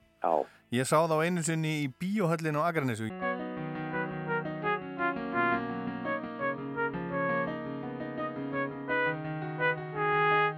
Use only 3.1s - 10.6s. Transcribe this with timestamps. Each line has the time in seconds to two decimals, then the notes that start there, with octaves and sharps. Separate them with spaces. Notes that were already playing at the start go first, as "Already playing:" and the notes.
Already playing: F#3
3.21 B3 C#5
3.39 D#4
3.57 D#3
3.75 D#3
3.93 F#3 B4
4.11 D#3
4.28 F#3 A#4
4.45 D#4
4.64 F#3 G#4
4.81 C#4
4.98 C#4 F4
5.16 A#3
5.34 B2 F4
5.52 A#3
5.69 F#3
5.87 A#3
6.05 D#4 C#5
6.23 A#3
6.40 C#3 C#5
6.58 C#3
6.76 C#3 A#4
6.94 F3
7.11 C#3 C#5
7.29 A#3
7.47 D#4
7.65 C#3
7.83 B3
8.00 D#4
8.18 D#4 D#5
8.36 C#3
8.53 C#3 C#5
8.71 C#3
8.89 D#4 B4
9.06 D#3
9.24 D#3
9.42 F#4
9.60 D#4 B4
9.77 F#4
9.95 D#3 G#4
10.12 D#3
10.31 D#4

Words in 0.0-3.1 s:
já. Ég sá þá einu sinni í bíóhöllinu á Akranessu,